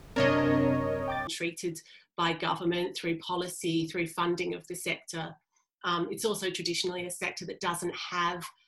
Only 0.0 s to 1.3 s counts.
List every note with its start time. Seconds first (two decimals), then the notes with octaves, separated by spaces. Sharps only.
0.16 F#2 C3 C4 D4 A#4 C#5 D#5
1.07 G5 D6 A6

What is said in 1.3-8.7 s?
treated by government through policy, through funding of the sector. Um, it's also traditionally a sector that doesn't have,